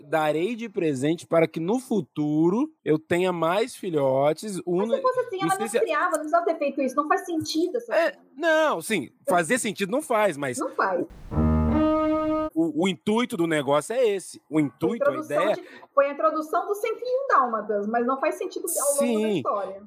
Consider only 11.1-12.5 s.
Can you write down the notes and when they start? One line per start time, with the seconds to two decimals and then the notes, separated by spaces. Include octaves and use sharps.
11.31 D#2
11.72 D#4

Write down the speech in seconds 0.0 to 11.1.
Darei de presente para que no futuro eu tenha mais filhotes. Mas se fosse assim, ela não criava, não precisava ter feito isso. Não faz sentido é, Não, sim, fazer sentido não faz, mas não faz.